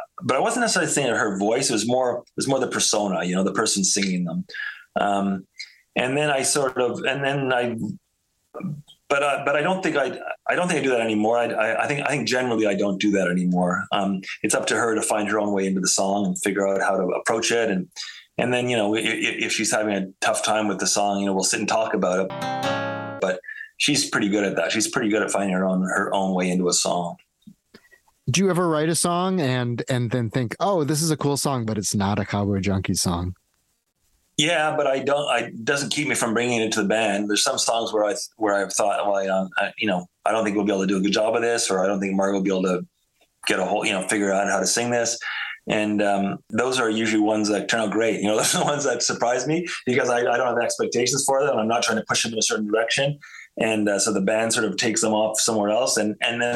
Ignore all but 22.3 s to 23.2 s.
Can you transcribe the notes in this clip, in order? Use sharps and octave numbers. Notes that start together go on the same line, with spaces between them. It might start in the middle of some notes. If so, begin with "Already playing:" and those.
Already playing: C3 E3 G3
C4
A2 F3 G#3 C#4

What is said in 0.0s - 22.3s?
but I wasn't necessarily thinking of her voice. It was more, it was more the persona, you know, the person singing them. Um, and then I sort of, and then I, but uh, but I don't think I I don't think I do that anymore. I, I, I think I think generally I don't do that anymore. Um, it's up to her to find her own way into the song and figure out how to approach it, and and then you know if, if she's having a tough time with the song, you know, we'll sit and talk about it.